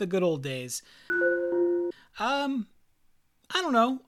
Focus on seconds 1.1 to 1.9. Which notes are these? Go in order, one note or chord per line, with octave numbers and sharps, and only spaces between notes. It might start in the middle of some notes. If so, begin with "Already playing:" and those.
Already playing: F4 F#6
C5
F4